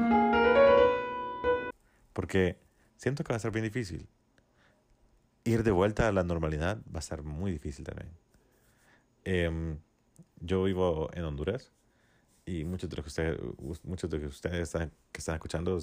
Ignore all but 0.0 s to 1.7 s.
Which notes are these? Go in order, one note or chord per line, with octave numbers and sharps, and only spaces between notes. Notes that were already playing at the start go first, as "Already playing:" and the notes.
Already playing: A#3
G#4
A#4
B4
C#5
B4
B4
B4